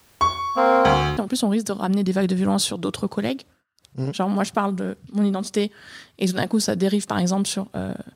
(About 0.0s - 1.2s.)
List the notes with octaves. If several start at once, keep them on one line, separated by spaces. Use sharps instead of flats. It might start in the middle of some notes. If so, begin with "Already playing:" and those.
C#6
A#3 C4
D2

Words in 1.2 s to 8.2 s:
Et en plus, on risque de ramener des vagues de violence sur d'autres collègues. Mm. Genre, moi, je parle de mon identité. Et tout d'un coup, ça dérive, par exemple, sur euh,